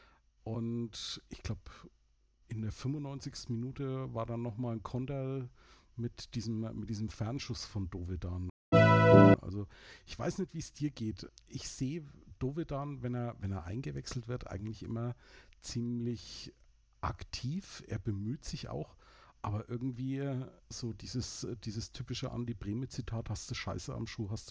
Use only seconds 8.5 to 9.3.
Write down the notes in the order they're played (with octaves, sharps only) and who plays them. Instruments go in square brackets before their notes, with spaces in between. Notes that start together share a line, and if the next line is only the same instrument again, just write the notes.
[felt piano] A1 [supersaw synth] B4 E5
[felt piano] A2 E3 G3 D4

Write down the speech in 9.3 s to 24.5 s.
Also ich weiß nicht, wie es dir geht. Ich sehe Dovedan, wenn er, wenn er eingewechselt wird, eigentlich immer ziemlich aktiv. Er bemüht sich auch, aber irgendwie so dieses, dieses typische Andi Breme Zitat, hast du Scheiße am Schuh, hast